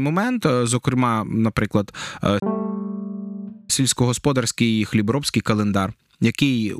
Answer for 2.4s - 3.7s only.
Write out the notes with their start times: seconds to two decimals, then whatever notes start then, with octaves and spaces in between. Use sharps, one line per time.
2.42 G3 A3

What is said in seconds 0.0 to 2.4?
момент, е, зокрема, наприклад, е,